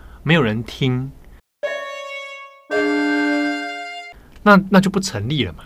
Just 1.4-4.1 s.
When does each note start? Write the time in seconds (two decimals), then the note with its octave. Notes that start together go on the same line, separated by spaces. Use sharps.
1.63 C#5 D5 E5
2.71 D4 G#4 D#5 F5 G6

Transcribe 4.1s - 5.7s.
那那就不成立了嘛。